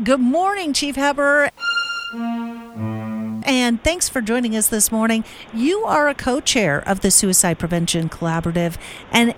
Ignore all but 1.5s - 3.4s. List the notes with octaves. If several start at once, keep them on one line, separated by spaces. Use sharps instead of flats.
F6
A#3
A2